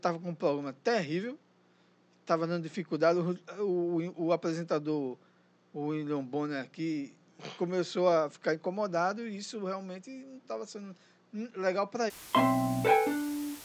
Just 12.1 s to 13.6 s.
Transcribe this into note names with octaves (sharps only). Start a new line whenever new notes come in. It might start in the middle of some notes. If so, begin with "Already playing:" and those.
B1 C4 E5 C6
A4 B4 C5 G5 G#5
D4